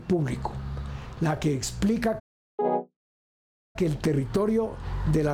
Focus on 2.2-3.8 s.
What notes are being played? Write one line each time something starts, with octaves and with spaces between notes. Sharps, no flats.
D#3 F#3 B3 D#4 G#4